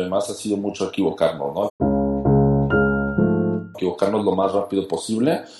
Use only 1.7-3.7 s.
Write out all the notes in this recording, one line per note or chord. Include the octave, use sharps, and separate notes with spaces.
C#2 C#3 G#3
C#2 C#3 G#3
C#2 C#3 G#3 F6
G#2 F3 A3